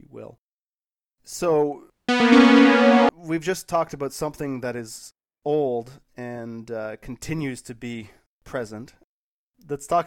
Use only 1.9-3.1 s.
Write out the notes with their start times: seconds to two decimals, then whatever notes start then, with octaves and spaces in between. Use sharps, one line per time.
2.08 B3
2.20 A#3
2.32 C#4
2.44 B3
2.56 B3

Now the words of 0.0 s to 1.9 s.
you will. So